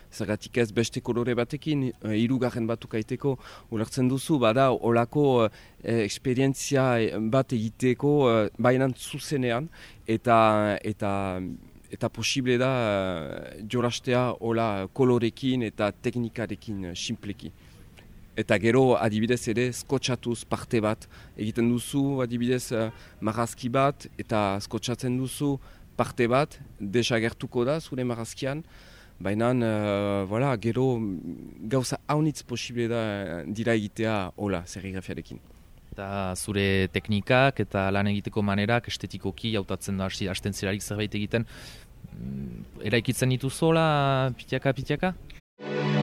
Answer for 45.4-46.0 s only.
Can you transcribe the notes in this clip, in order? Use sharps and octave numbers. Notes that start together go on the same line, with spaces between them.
D3 G#3 D4 F#4 B4